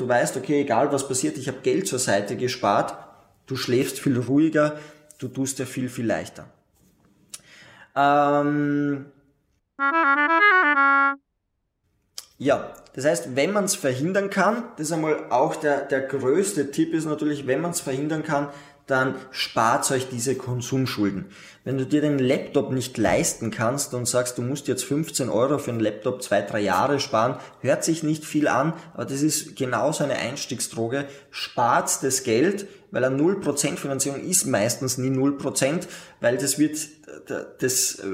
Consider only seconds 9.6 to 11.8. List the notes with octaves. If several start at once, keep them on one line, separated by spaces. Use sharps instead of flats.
C#4
E4
C#4
D4
E4
G#4
F#4
D4
C#4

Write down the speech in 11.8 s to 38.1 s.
ja, das heißt, wenn man es verhindern kann, das ist einmal auch der, der größte Tipp ist natürlich, wenn man es verhindern kann, dann spart euch diese Konsumschulden. Wenn du dir den Laptop nicht leisten kannst und sagst, du musst jetzt 15 Euro für einen Laptop zwei, drei Jahre sparen, hört sich nicht viel an, aber das ist genauso eine Einstiegsdroge. Spart das Geld, weil eine 0% Finanzierung ist meistens nie 0%, weil das wird das